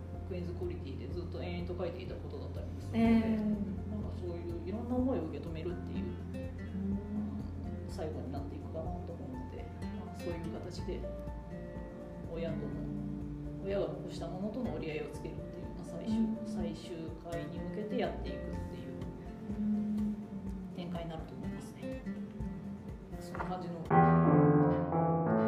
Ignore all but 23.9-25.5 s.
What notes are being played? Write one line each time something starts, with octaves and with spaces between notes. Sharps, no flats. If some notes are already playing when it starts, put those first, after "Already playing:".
E2 G4
D3 F3
F2
E3
A2